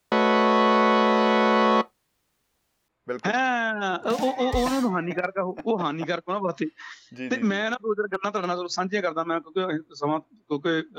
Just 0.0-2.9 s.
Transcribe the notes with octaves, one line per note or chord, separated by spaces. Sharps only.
A3 F#4 B4 C#5 D#5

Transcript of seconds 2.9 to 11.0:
ਬਿਲਕੁਲ। ਹਾਂ ਉਹ ਉਹ ਉਹ ਉਹਨਾਂ ਨੂੰ ਹਾਨੀਕਾਰਕ ਆ ਉਹ ਹਾਨੀਕਾਰਕ ਉਹਨਾਂ ਵਾਸਤੇ। ਤੇ ਮੈਂ ਨਾ ਦੋ ਚਾਰ ਗੱਲਾਂ ਤੁਹਾਡੇ ਨਾਲ ਸਾਂਝੀਆਂ ਕਰਦਾ ਮੈਂ ਕਿਉਂਕਿ ਸਮਾਂ ਕਿਉਂਕਿ